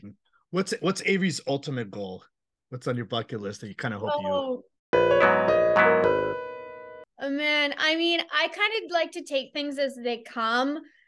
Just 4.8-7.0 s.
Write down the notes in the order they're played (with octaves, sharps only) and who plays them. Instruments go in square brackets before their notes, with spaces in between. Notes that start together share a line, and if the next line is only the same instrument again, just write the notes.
[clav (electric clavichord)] A#1 [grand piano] B4
[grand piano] C#5
[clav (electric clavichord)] G#2 F#3 B3 E4 [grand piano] D#5
[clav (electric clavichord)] A#1 [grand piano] D#5
[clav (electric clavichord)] G#2 F#3 B3 E4
[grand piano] A#4
[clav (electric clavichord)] G#1 [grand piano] B4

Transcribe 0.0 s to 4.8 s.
What's what's Avery's ultimate goal? What's on your bucket list that you kind of hope you?